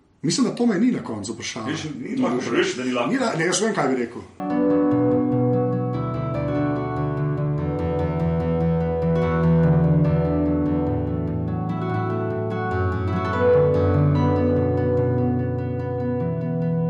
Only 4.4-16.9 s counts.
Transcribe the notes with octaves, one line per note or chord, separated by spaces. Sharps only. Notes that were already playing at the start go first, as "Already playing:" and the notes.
Already playing: F#3 D4
B3
F#3
B2
B2
B2
F#3
F#3
D2 E4
D2 E4
D2 D5
F#4
D2 A4
A3 F#4
D2
D3
D3
E2
E2
E2
E2
E2
E2
B3
E3
F#4
E2 E4
E2
D3
D3
E2 D4
A3
F#3
E2
A2
A3
A2
F#3
F#3 E4
F#4
A2 E4
A3
A2
F#3 F#4
F#2
F#2
E4
F#3 F#4
A4
B3 B4
D3
F#2
D3
B3 B5
B3
B2
B3
B2
B3
B3
B3
B3
B3
E3
B3
B3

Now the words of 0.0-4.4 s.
Mislim, da to me ni na koncu vprašalo. Viš, ni lahko prvič, da ni lahko. Ni da- Ne, jaz vem, kaj bi rekel.